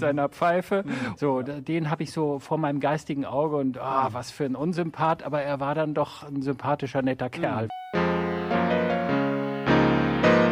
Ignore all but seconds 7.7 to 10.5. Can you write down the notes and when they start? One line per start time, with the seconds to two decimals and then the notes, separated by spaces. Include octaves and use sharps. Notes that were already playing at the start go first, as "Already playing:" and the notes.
Already playing: F#5
7.93 F2 F3 G#3
8.51 F#2 F3 A#3 C#5 F5
8.70 B4 D#5
8.90 C#5 F5
9.09 C#3 G#3 C#4
9.66 C#2 C#3 F3 A#3 D#4
10.23 G#2 F3 A#3 B4 D#5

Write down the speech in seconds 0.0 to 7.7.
seiner Pfeife. Mhm. So, den habe ich so vor meinem geistigen Auge und ah, was für ein Unsympath, aber er war dann doch ein sympathischer, netter Kerl, mhm.